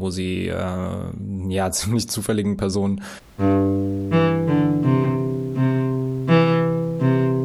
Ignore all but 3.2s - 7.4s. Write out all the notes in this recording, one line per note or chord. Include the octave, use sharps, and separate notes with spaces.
G2
E3
D3
C3
C3
E3
C3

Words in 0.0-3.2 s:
wo sie äh, ja ziemlich zufälligen Personen